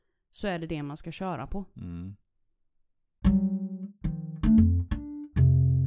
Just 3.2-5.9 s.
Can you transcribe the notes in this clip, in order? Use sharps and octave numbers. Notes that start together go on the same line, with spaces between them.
F#3 G3
D#3 F3
A3 D4
F2
D4
F2 C3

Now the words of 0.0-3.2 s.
så är det det man ska köra på. Mm.